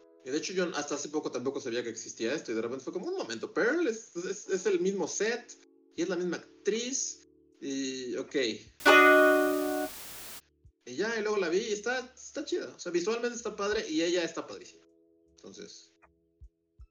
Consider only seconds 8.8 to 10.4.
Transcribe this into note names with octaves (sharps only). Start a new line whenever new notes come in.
D4 F#4 A4 D#5